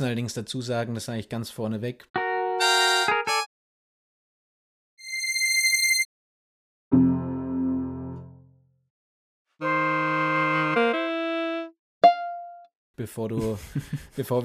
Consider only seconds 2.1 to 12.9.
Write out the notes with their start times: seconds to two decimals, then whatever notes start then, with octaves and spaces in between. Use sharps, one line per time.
2.16 F#4 A#4
2.61 F5 G5 A#5
3.08 G#4 A#4
3.27 A4 D5 G#5
4.98 C7
6.91 F2 C3 F3
9.62 D#3 C5
10.76 A#3
10.94 E4
12.04 F5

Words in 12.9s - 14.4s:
bevor du, bevor